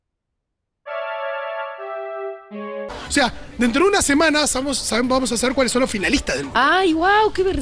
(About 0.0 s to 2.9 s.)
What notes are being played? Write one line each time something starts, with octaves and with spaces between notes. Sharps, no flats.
C#5 D5 E5 A5 F6 G#6
G4 E5
G#3 C#5